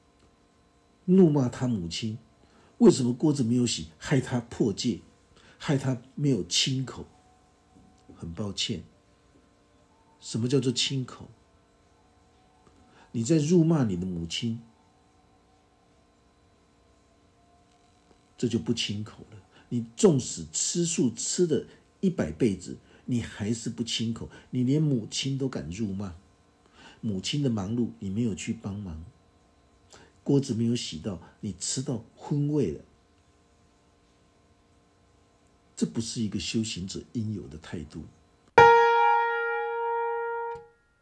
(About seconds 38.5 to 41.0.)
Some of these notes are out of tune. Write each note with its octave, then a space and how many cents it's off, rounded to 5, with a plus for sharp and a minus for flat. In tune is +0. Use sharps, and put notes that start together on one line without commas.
A#4 +0 G#5 +0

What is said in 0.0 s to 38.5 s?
怒骂他母亲：“为什么锅子没有洗，害他破戒，害他没有亲口？”很抱歉，什么叫做亲口？你在辱骂你的母亲，这就不亲口了。你纵使吃素吃了一百辈子，你还是不亲口，你连母亲都敢辱骂。母亲的忙碌，你没有去帮忙；锅子没有洗到，你吃到荤味了。这不是一个修行者应有的态度。